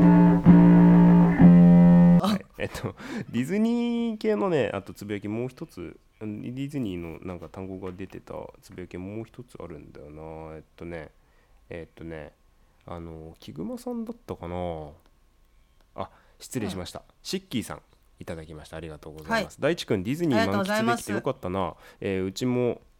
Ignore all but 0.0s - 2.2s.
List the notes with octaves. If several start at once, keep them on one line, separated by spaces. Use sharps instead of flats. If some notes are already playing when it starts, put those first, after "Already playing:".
Already playing: F3 D4
F3 D4
F3 C4